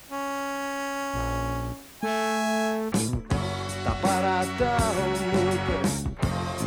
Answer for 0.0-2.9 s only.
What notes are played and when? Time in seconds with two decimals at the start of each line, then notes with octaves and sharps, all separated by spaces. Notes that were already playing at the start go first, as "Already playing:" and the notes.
0.10 C#4
1.14 A#1
2.03 A3 E5 G#5